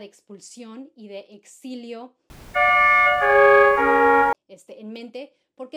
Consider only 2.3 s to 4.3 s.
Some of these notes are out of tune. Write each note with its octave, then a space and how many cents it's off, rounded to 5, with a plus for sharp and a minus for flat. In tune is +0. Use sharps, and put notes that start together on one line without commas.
D5 +0 F#5 -45
G#4 -25 C#5 +5
C#4 +0 A#4 +15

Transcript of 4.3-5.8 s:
este, en mente, porque